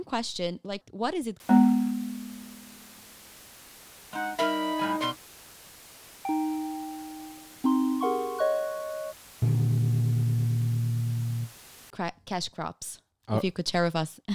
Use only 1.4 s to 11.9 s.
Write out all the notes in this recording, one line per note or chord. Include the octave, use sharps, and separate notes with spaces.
G#3 B3
G#3 D#4 F#5
G3 D#4 A#4 E5 B5
A2 G3 G#5
B2 D5 C6
D#4 G5
C4 D#4 C6
G4 G#4 A#4 F#5 C6 C#6
C#5 D#5 C#6 F#6
A#2 D3 D#3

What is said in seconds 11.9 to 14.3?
cra- cash crops? Uh, if you could share with us.